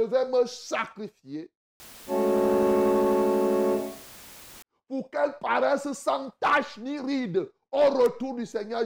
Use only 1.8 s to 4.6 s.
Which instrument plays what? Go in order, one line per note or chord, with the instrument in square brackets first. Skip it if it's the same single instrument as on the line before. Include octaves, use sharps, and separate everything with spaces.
[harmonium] G#3 A3 C#4 F#4 C#5 A5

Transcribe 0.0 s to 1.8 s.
vais me sacrifier,